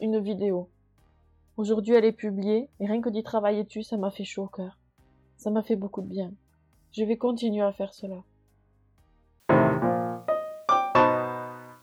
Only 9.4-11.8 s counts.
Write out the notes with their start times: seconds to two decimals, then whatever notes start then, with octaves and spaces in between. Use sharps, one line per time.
9.49 E2 A2 C3 D#3
9.82 A#2 F3
10.28 D#5
10.69 G5 D6
10.95 B2 B3 D#4 C5 A5 C#6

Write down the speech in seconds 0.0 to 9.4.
une vidéo. Aujourd'hui, elle est publiée et rien que d'y travailler dessus, ça m'a fait chaud au cœur. Ça m'a fait beaucoup de bien. Je vais continuer à faire cela.